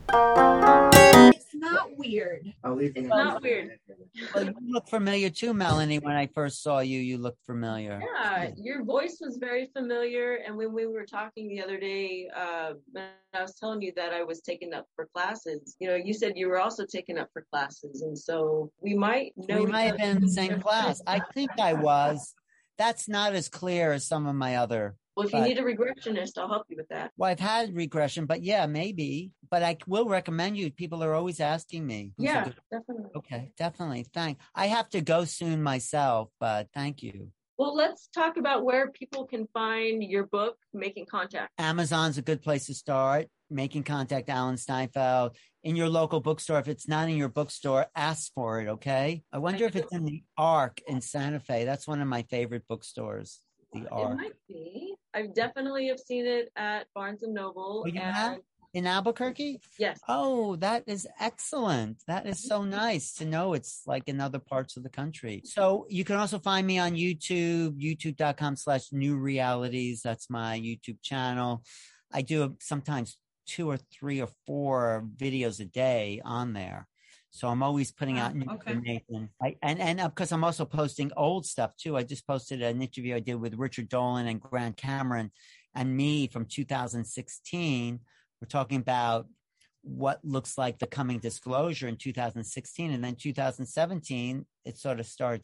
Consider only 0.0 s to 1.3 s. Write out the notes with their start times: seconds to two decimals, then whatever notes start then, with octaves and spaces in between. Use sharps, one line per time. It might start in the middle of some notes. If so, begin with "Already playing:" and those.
0.09 A#3 G5
0.36 F3 C4 G5
0.62 C#4 G#4
0.92 G4 C#5
1.13 B3 D#4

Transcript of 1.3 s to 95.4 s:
It's not weird. I'll leave you. It's not weird. Well, you look familiar too, Melanie. When I first saw you, you looked familiar. Yeah, your voice was very familiar. And when we were talking the other day, uh, I was telling you that I was taking up for classes, you know, you said you were also taking up for classes. And so we might know. we might have been in the same class. I think I was. That's not as clear as some of my other. Well, if you need a regressionist, I'll help you with that. Well, I've had regression, but yeah, maybe. But I will recommend you. People are always asking me. Yeah, definitely. Okay, definitely. Thank. I have to go soon myself, but thank you. Well, let's talk about where people can find your book, Making Contact. Amazon's a good place to start. Making contact, Alan Steinfeld, in your local bookstore. If it's not in your bookstore, ask for it. Okay. I wonder if it's in the Ark in Santa Fe. That's one of my favorite bookstores. The Ark. It might be. I definitely have seen it at Barnes and Noble. Oh, and have? In Albuquerque. yes, Oh, that is excellent. That is so mm-hmm. nice to know it's like in other parts of the country. So you can also find me on YouTube, youtube.com slash new realities. That's my YouTube channel. I do sometimes two or three or four videos a day on there. So I'm always putting out Oh, new okay. information. I, and, and of course I'm also posting old stuff too. I just posted an interview I did with Richard Dolan and Grant Cameron and me from 2016. We're talking about what looks like the coming disclosure in 2016 and then 2017 it sort of started